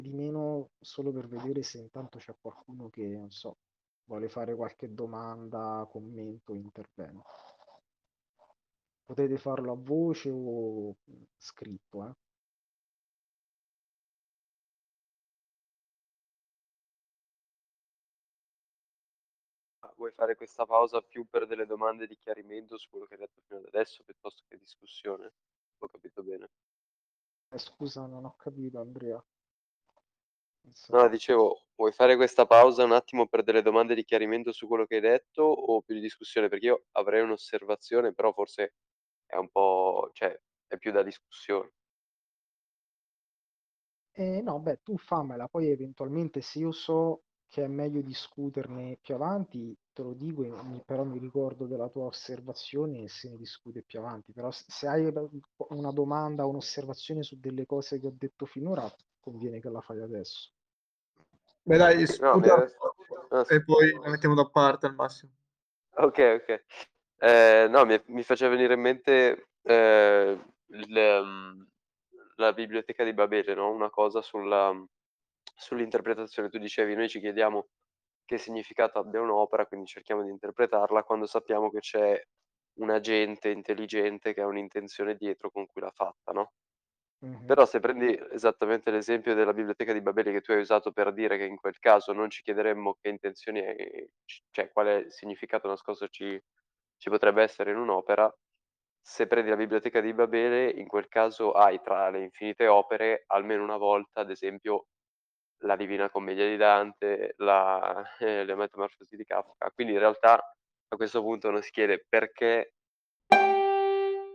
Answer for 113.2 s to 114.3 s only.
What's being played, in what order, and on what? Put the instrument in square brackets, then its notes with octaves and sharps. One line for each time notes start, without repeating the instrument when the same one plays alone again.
[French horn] G4 [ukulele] G5